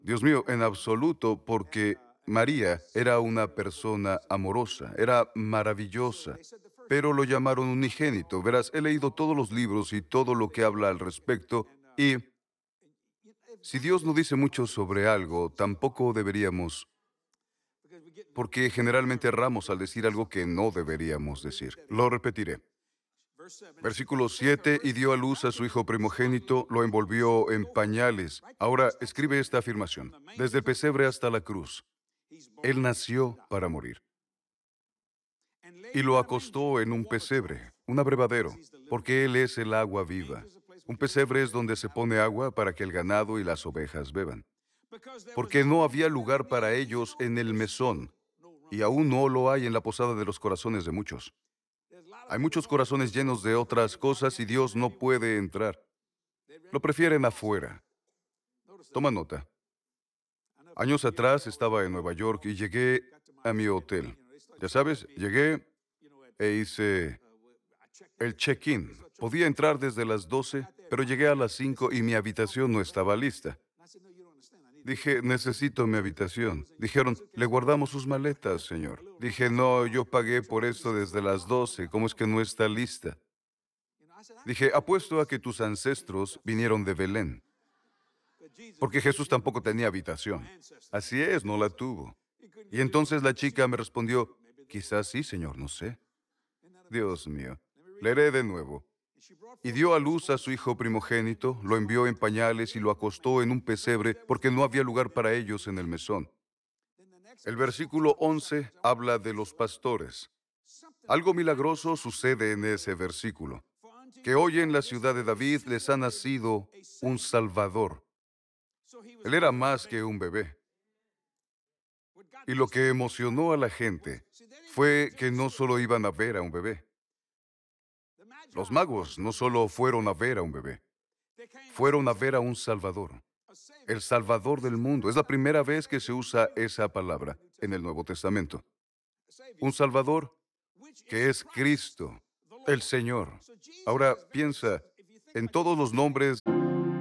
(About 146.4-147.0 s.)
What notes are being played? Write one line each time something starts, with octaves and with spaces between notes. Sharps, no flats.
D3 F3 C4 F4